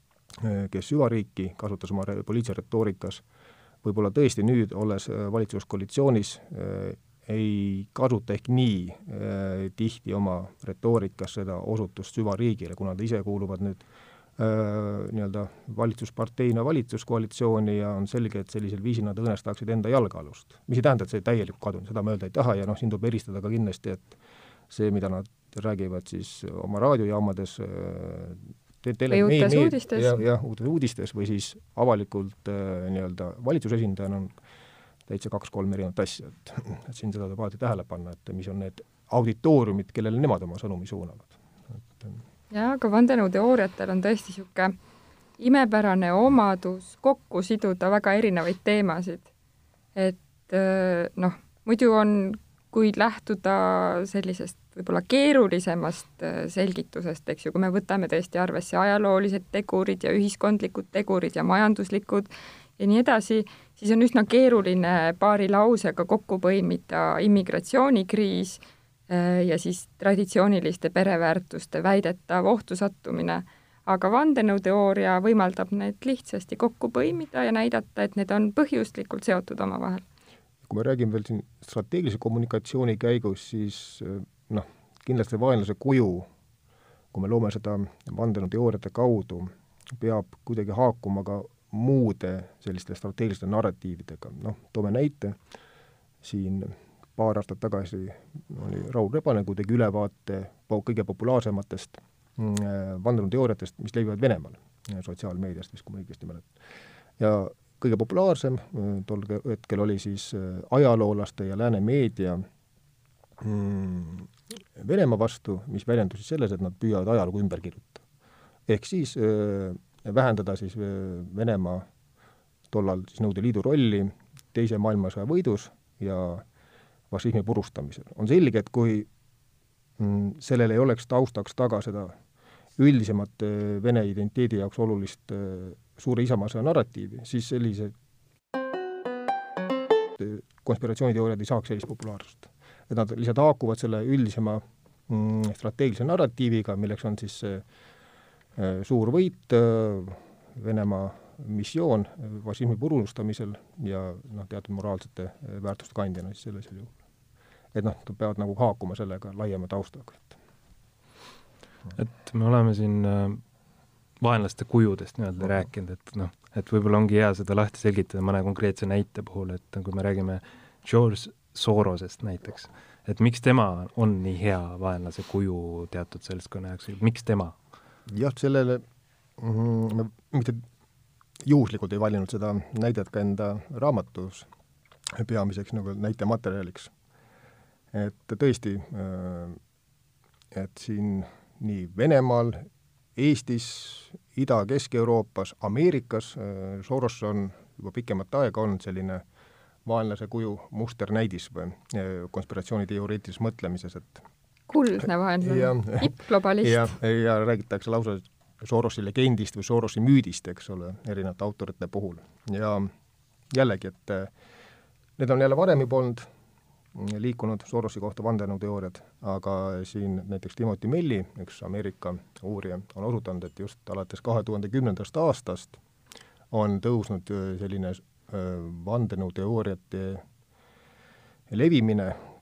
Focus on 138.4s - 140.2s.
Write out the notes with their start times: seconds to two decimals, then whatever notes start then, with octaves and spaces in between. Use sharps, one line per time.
138.54 C4
138.73 F#4
139.05 B3
139.28 G5
139.57 F#3
139.70 C4
139.90 A4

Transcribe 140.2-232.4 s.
konspiratsiooniteooriad ei saaks sellist populaarsust. et nad lihtsalt haakuvad selle üldisema mm, strateegilise narratiiviga, milleks on siis see suur võit Venemaa missioon fašismi purustamisel ja noh, teatud moraalsete väärtuste kandjana siis sellisel juhul. Et noh, peavad nagu haakuma sellega laiema taustaga, et et me oleme siin äh, vaenlaste kujudest nii-öelda rääkinud, et noh, et võib-olla ongi hea seda lahti selgitada mõne konkreetse näite puhul, et kui me räägime George Sorosest näiteks, et miks tema on nii hea vaenlase kuju teatud seltskonna jaoks, miks tema? jah, sellele mm, me mitte juhuslikult ei valinud seda näidet ka enda raamatus peamiseks nagu näitematerjaliks. Et tõesti, äh, et siin nii Venemaal, Eestis, Ida- Kesk-Euroopas, Ameerikas, äh, Soros on juba pikemat aega olnud selline vaenlase kuju musternäidis või äh, konspiratsiooniteoreetilises mõtlemises, et kuldne vaenlane, tippglobalist. ja, ja räägitakse lausa Sorosi legendist või Sorosi müüdist, eks ole, erinevate autorite puhul. ja jällegi, et need on jälle varem juba olnud liikunud Sorosi kohta vandenõuteooriad, aga siin näiteks Timothy Melli, üks Ameerika uurija, on osutanud, et just alates kahe tuhande kümnendast aastast on tõusnud eh, selline eh, vandenõuteooriate levimine